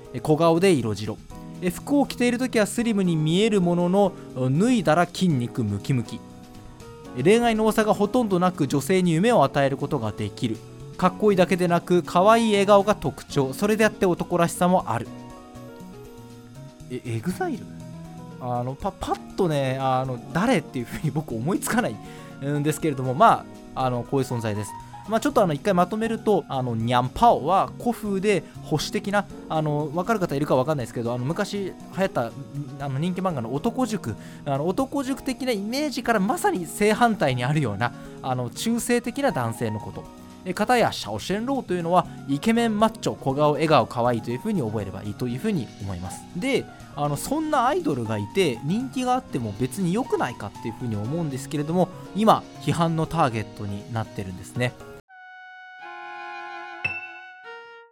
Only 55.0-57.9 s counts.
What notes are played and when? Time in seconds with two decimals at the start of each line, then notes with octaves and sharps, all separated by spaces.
55.11 F#5
55.79 F4 G#5
56.85 E7
57.44 A#4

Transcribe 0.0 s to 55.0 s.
小顔で色白。服を着ている時はスリムに見えるものの脱いだら筋肉ムキムキ。恋愛の噂がほとんどなく女性に夢を与えることができる。かっこいいだけでなく可愛い笑顔が特徴。それであって男らしさもある。え EXILE？あのパパッとねあの誰っていうふうに僕思いつかないんですけれどもまああのこういう存在です。まあ、ちょっとあの一回まとめるとあのニャンパオは古風で保守的なあの分かる方いるか分かんないですけどあの昔流行ったあの人気漫画の男塾。あの男塾的なイメージからまさに正反対にあるようなあの中性的な男性のこと。方やシャオシェンローというのはイケメンマッチョ小顔笑顔可愛いというふうに覚えればいいというふうに思います。であのそんなアイドルがいて人気があっても別に良くないかっていうふうに思うんですけれども今批判のターゲットになってるんですね。